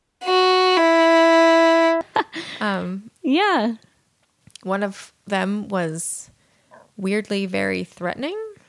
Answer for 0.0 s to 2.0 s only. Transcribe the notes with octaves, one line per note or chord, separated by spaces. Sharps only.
F#4
E4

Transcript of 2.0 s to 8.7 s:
Um, yeah, One of them was weirdly very threatening